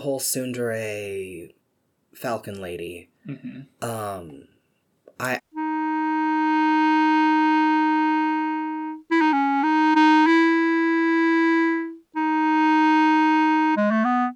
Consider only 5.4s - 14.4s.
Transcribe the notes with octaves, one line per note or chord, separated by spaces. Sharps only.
D#4
E4
D#4
C#4
D#4
D#4
E4
D#4
G#3
A3
B3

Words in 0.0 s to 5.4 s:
whole Tsundere Falcon lady, um, I,